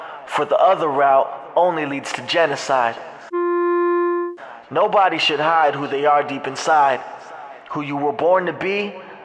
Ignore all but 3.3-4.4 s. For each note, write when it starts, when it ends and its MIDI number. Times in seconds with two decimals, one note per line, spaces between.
3.33 4.32 65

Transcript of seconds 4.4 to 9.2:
Nobody should hide who they are deep inside. Who you were born to be